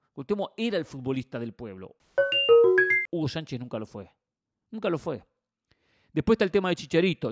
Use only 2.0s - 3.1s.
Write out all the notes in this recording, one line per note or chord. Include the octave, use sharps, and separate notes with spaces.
C#5
F7
A#4
F#4
G#6
C7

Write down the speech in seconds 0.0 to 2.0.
Cuauhtémoc era el futbolista del pueblo.